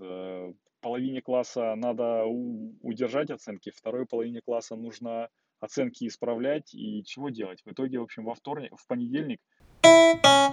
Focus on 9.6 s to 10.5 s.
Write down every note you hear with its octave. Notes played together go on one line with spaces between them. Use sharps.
E4
C#4